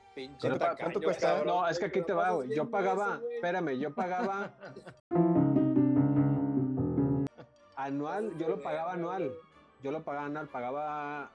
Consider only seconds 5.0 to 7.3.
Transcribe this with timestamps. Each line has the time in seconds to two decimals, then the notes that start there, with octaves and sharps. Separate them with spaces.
5.11 F4
5.15 E3 F3 E4
5.35 C#2 D#4
5.55 C3 D#4
5.76 C3 D4
5.96 C#2
6.16 C#2
6.36 C#2
6.57 C3
6.77 E1
6.97 C#3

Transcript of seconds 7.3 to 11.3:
anual, yo lo pagaba anual. Yo lo pagaba anual, pagaba...